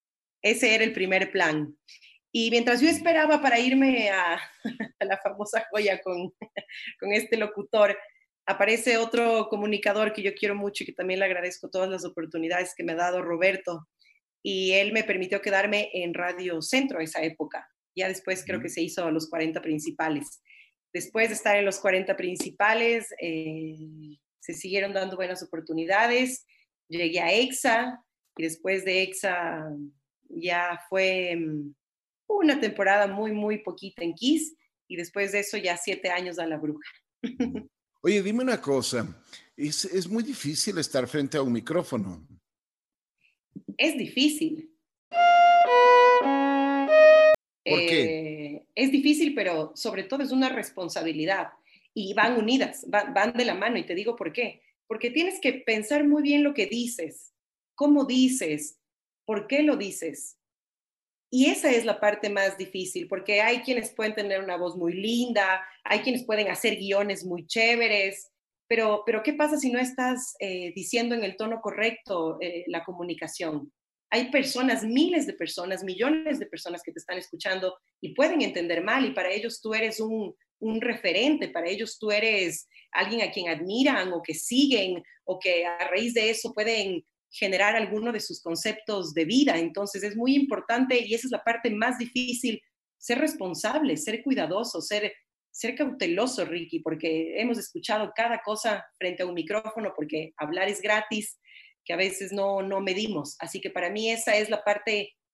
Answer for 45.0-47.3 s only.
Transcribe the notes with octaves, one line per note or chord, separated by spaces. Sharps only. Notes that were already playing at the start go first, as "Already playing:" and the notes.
F5
B4
C#4
D#5